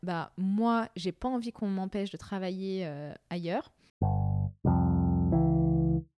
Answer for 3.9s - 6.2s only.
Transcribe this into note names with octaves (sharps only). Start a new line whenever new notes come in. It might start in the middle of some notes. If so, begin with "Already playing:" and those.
G1
C2 F2
C#2 E3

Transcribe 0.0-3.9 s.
bah moi, j'ai pas envie qu'on m'empêche de travailler euh, ailleurs.